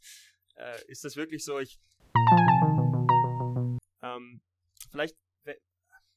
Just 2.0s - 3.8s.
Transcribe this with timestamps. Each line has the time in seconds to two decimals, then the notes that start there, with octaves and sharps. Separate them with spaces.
2.15 A#2 A#5
2.27 F3 A5
2.37 G#5
2.46 C3 A5
2.62 D#3
2.78 B2
2.94 B2
3.09 B2 A#5
3.24 B2
3.40 B2
3.56 B2